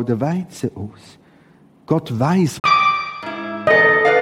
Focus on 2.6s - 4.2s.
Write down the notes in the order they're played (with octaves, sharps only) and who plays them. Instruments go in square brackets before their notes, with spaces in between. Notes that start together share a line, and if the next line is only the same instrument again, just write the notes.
[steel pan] D6 D#6
[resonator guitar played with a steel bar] G#2 E4
[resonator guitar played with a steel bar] E2 A4 [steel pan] D#5
[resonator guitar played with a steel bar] B4 D5 F5